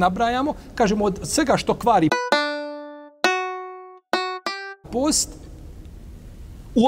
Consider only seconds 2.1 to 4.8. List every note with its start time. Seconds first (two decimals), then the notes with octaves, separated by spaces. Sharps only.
2.12 B4
2.32 D4
3.24 F#4
4.13 F#4
4.46 G4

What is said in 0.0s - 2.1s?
nabrajamo, kažemo od svega što kvari